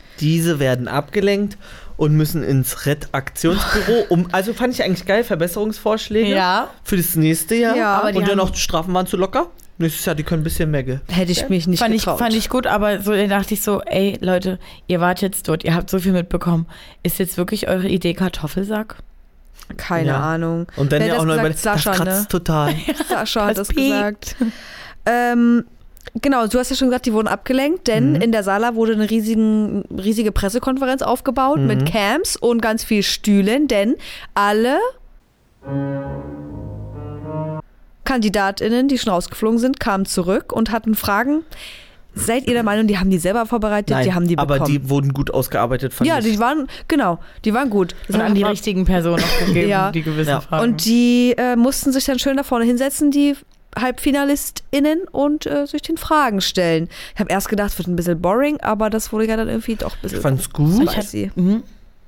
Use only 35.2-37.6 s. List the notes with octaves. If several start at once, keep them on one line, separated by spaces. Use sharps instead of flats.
C#3
D2
G#1
D3
D#3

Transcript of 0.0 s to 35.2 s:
Diese werden abgelenkt und müssen ins Redaktionsbüro. Um, also fand ich eigentlich geil, Verbesserungsvorschläge Ja. für das nächste Jahr. Ja. Aber die und dann auch Strafen waren zu locker. Nächstes Jahr, die können ein bisschen mehr. Hätte ich mich nicht Fand ich, getraut. fand ich gut, aber so da dachte ich so, ey Leute, ihr wart jetzt dort, ihr habt so viel mitbekommen. Ist jetzt wirklich eure Idee Kartoffelsack? Keine Ja. Ahnung. Und dann ja auch noch über? Sascha, das kratzt ne? total. Sascha hat Das das gesagt. Ähm, genau, du hast ja schon gesagt, die wurden abgelenkt, denn Mhm. in der Sala wurde eine riesigen, riesige Pressekonferenz aufgebaut Mhm. mit Camps und ganz viel Stühlen, denn alle